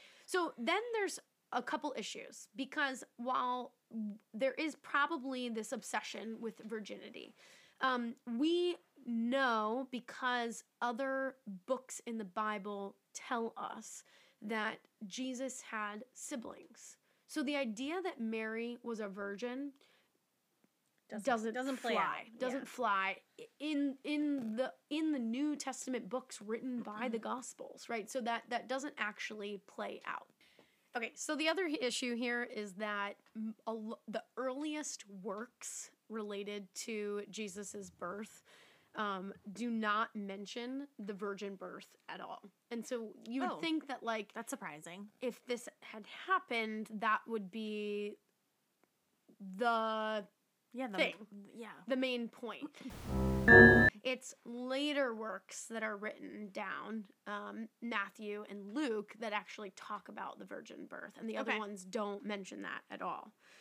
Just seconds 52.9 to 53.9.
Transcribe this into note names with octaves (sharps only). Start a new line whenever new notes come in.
C2
G#1 C#2 A#3 F#4 G#6 A6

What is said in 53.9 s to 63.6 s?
it's later works that are written down, um, Matthew and Luke, that actually talk about the virgin birth, and the other ones don't mention that at all.